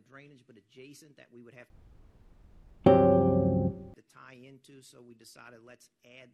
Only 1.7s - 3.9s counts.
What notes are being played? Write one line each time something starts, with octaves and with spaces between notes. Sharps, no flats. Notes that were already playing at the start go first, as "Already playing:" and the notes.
C#2 G2 F3 F#3 C4 G4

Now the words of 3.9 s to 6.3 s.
to tie into. So we decided let's add